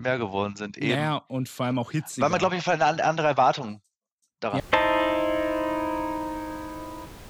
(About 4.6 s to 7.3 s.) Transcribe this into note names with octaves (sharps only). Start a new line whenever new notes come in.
D#4 E4 C5 D#5 A5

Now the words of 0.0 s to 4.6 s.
mehr geworden sind. Eben. Ja, und vor allem auch hitziger. Weil man, glaube ich, eine andere Erwartung daran